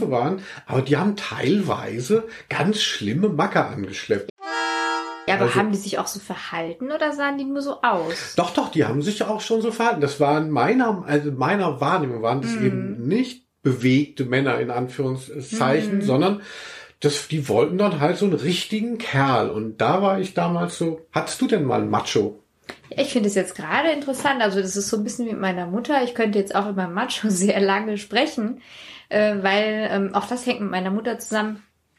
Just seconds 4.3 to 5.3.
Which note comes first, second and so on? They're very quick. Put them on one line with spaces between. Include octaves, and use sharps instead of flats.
G4 E4 A#4